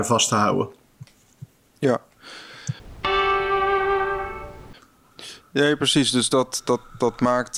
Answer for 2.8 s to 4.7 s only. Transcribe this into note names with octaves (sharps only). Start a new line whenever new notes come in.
F#4 G4 A4 D5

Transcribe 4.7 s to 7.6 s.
ja, precies. Dus dat, dat, dat maakt.